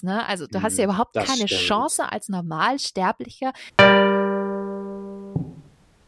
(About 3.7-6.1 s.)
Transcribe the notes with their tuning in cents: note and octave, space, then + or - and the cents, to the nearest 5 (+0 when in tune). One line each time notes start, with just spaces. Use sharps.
G3 +15 A#4 +25 D5 +0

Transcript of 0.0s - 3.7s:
Ne? Also du hast ja Hm, überhaupt das keine stimmt. Chance als Normalsterblicher